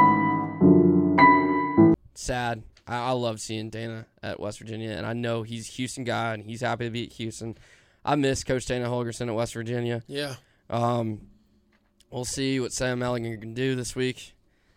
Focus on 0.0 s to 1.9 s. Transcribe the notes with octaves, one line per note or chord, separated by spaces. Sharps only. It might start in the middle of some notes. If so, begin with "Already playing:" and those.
Already playing: A1 G#2 D#3 B5 B6
F#2 D3 F3
B5 B6
A2 E3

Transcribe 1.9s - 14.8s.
Sad. I, I love seeing Dana at West Virginia, and I know he's a Houston guy, and he's happy to be at Houston. I miss Coach Dana Holgorsen at West Virginia. Yeah. Um, we'll see what Sam Ehlinger can do this week.